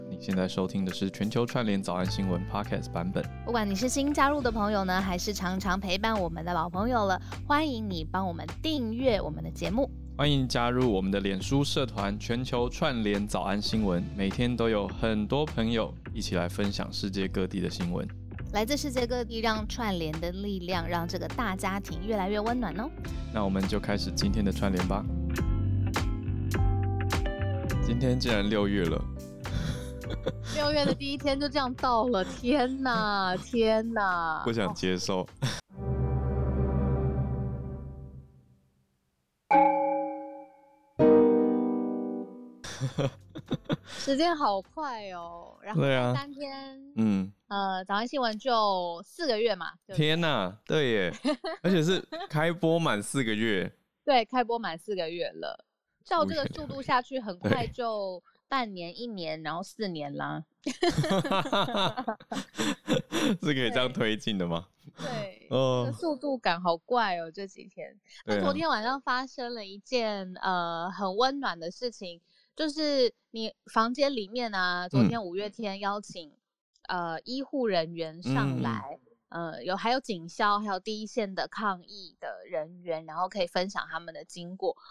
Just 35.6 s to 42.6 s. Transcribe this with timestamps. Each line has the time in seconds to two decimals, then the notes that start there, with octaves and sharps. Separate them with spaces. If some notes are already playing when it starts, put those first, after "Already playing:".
35.72 F1 C#2 B2 G3
39.51 D#4 C#5 G5 G#5
40.99 G3 B3 D#4 A#4 D#5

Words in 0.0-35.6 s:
你现在收听的是全球串联早安新闻 Podcast 版本。不管你是新加入的朋友呢，还是常常陪伴我们的老朋友了，欢迎你帮我们订阅我们的节目。欢迎加入我们的脸书社团全球串联早安新闻，每天都有很多朋友一起来分享世界各地的新闻。来自世界各地，让串联的力量，让这个大家庭越来越温暖哦。那我们就开始今天的串联吧。今天竟然六月了，六月的第一天就这样到了，天哪， 天哪，不想接受。